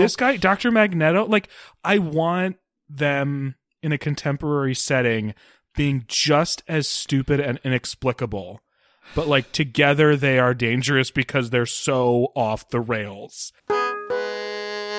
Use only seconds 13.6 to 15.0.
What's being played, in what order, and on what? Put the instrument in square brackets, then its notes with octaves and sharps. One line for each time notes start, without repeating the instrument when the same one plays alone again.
[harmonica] B3 [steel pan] G#4
[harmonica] G#3 [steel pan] B4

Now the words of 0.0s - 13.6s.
This guy, Dr. Magneto. Like, I want them in a contemporary setting being just as stupid and inexplicable. But like together they are dangerous because they're so off the rails.